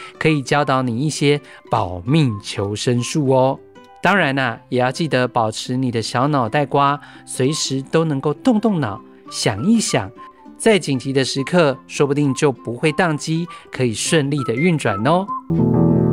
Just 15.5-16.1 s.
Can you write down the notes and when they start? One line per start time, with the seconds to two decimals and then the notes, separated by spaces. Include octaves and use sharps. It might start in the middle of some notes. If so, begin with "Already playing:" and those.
Already playing: E2
15.58 B2 A3
15.74 E2
15.90 B2 A3